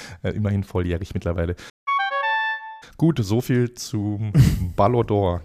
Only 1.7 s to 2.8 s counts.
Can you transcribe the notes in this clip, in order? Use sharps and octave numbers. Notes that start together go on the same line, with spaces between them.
C#6
G5
C#5
A5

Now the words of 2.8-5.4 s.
Gut, so viel zum Ballon d'Or.